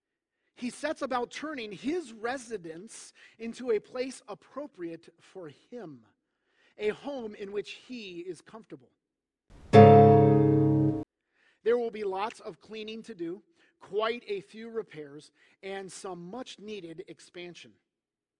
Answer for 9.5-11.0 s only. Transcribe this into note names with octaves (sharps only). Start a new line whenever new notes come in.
G#2 C#3 D#4 A4 F5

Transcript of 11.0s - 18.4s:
There will be lots of cleaning to do, quite a few repairs, and some much needed expansion.